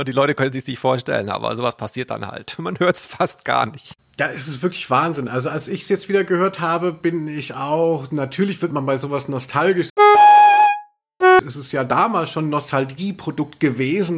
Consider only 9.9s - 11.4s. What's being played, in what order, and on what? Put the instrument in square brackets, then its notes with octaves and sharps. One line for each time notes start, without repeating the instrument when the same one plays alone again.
[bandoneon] G#4
[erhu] G#5
[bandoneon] F#4